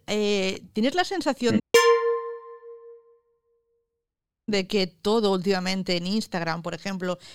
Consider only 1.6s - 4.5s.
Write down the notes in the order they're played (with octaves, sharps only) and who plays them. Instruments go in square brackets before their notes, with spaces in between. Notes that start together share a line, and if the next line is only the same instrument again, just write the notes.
[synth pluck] A#4 C6 A6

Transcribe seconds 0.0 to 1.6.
Eh, ¿Tienes la sensación mm.